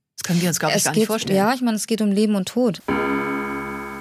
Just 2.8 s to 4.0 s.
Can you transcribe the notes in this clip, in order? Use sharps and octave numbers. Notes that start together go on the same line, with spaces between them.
C#2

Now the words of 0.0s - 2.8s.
Das können wir uns, glaube ich, gar geht, nicht vorstellen. Ja, ich meine, es geht um Leben und Tod.